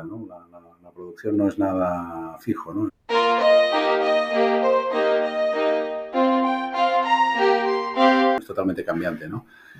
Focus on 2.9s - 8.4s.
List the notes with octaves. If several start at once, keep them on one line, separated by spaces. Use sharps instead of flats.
A#3 F4 A#4
D#5
A#3 D#4 G4
D#5
A#3 G4
C5
A#3 D#4 G4 D#5
D#5
A#3 D#4 G4
C4 F4
G5
C4 F4 F5
A#5
A#3 G4
C6
C4 G4 F5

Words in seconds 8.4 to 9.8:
Es totalmente cambiante, ¿no?